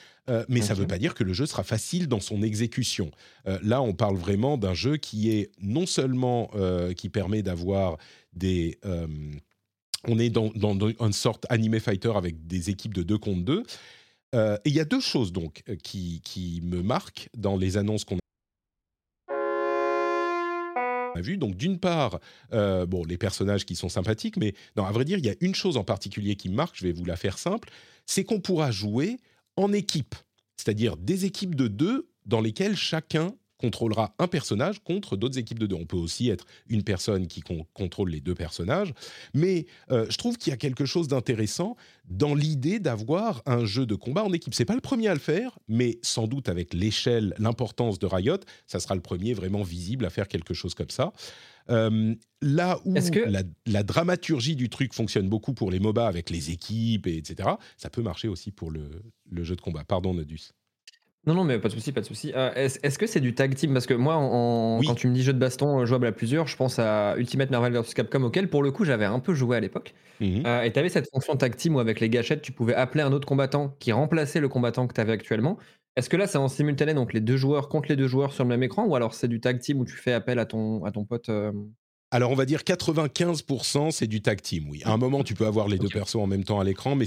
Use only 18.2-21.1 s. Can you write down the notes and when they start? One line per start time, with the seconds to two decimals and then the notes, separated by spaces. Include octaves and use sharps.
19.30 C#3 F4
20.76 B3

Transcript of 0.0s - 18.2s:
Euh, mais ça ne veut pas dire que le jeu sera facile dans son exécution. Euh, là, on parle vraiment d'un jeu qui est non seulement euh, qui permet d'avoir des on est dans, une sorte anime fighter avec des équipes de 2 contre 2. et il y a deux choses donc qui, qui, me marquent dans les annonces qu'on